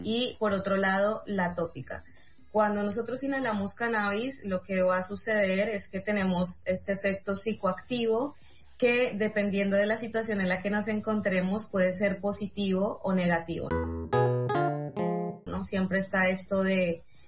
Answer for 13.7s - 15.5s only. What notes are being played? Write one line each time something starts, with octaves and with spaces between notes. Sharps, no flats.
E2 B4
B2 B3 G#4
G#4
D3 F4
F3 G#3